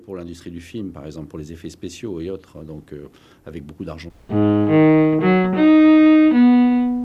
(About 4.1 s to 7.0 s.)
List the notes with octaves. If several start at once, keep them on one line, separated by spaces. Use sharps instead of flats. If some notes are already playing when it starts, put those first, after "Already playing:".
G#2
D#3
F#3
D#4
B3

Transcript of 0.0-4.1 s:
pour l'industrie du film, par exemple pour les effets spéciaux et autres, donc euh, avec beaucoup d'argent